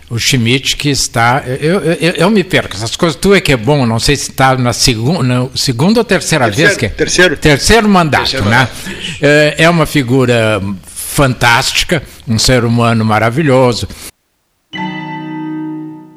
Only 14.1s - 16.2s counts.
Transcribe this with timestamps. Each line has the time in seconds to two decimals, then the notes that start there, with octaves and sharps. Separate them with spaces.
14.73 B2 D#3 F#3 D#4 A5 B6 F#7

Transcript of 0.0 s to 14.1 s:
O Schmidt que está. Eu, eu, eu, me perco, essas coisas. Tu é que é bom, não sei se está na segunda, segunda ou terceira terceiro, vez que. Terceiro. Terceiro mandato, terceiro né? Mandato. Uh, é uma figura fantástica, um ser humano maravilhoso.